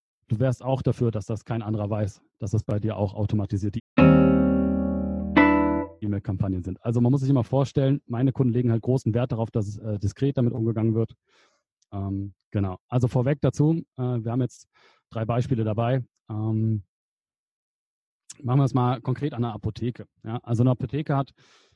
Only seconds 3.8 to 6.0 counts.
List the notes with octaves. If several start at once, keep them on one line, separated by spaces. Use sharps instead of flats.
D#2 G3 C4 C#4
D4 E4 B4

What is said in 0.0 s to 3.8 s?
du wärst auch dafür, dass das kein anderer weiß, dass das bei dir auch automatisierte